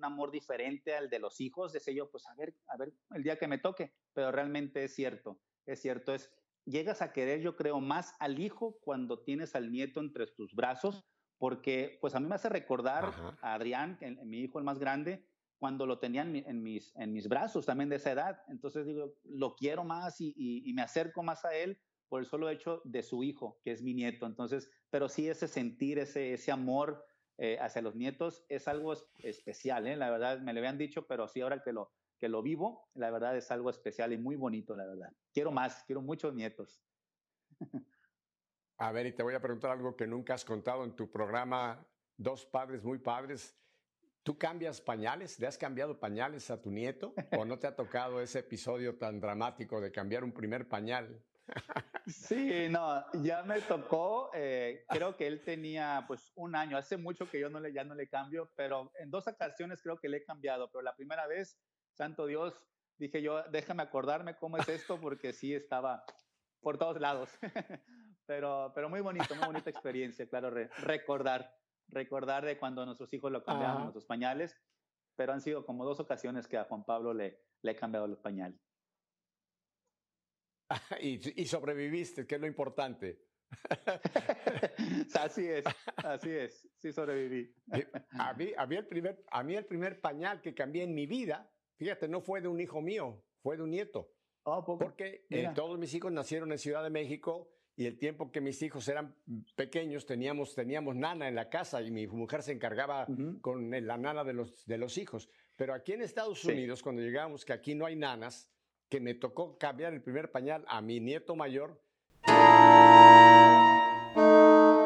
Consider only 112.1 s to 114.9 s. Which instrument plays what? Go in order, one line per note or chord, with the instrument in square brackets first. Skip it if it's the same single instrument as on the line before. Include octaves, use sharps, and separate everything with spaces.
[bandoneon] A#2 E4 [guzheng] D4 G#4 A4 [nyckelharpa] A#5
[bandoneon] A3 D#4